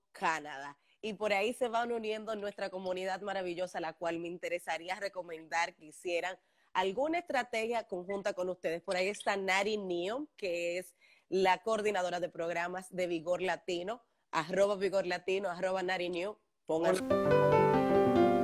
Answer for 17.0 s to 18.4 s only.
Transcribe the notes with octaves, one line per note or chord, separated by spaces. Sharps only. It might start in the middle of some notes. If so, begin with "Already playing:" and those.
Already playing: C4
G3 D5
D3
B4
D3
A4
G3
C4 G4
G3 G4
B2
F4
G3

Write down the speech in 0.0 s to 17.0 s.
Canadá. Y por ahí se van uniendo nuestra comunidad maravillosa, la cual me interesaría recomendar que hicieran alguna estrategia conjunta con ustedes. Por ahí está Nari Neom, que es la coordinadora de programas de Vigor Latino, arroba Vigor Latino, arroba Nari Neom. Pónganse